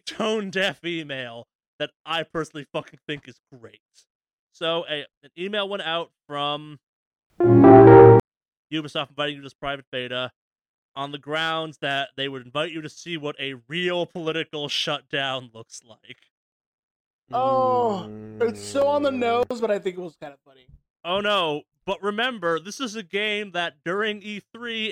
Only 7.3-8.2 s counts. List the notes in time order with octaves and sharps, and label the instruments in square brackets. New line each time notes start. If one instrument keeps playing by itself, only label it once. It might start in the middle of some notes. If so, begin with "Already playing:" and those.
[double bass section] A#2 G3 C#4 [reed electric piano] F4
[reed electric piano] E4 G4
G4 A#4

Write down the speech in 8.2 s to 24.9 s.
Ubisoft inviting you to this private beta on the grounds that they would invite you to see what a real political shutdown looks like. Oh, It's so on the nose, but I think it was kind of funny. Oh no, but remember, this is a game that during E3